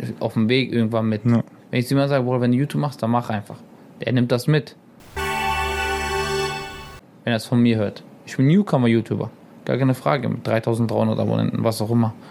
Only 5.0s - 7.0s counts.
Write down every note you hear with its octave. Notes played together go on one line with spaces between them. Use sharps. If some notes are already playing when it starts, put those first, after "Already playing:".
D2 G4 A5 C#6 F#6 E7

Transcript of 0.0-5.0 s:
auf dem Weg irgendwann mit. Ja. Wenn ich jemand sage, Bruder, wenn du YouTube machst, dann mach einfach. Der nimmt das mit,